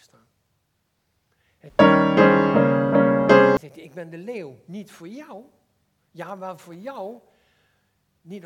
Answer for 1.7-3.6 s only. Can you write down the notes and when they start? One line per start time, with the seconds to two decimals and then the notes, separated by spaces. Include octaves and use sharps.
1.79 D#3 G3 C#4 A#4 C#5
2.17 D#3 G3 C#4 G#4 C5
2.54 C#3 G3 A#3 C#4
2.92 C#3 G3 A#3 C#4
3.29 C3 G3 C#4 G#4 C5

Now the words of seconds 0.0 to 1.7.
staan. Hij